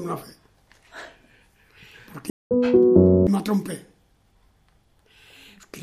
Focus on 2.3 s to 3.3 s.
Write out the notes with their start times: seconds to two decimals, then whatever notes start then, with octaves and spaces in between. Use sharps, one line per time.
2.51 B3
2.74 F#4
2.96 F#2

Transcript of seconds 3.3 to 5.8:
m'a trompé. Que